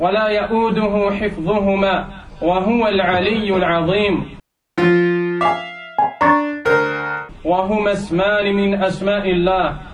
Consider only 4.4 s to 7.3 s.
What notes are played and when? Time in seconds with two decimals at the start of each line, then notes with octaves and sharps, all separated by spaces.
4.78 F3 F4
5.41 E5 F5 G#5 D6
5.99 G#5
6.21 D4 A#5 C#6 A6
6.65 D2 A#4 C5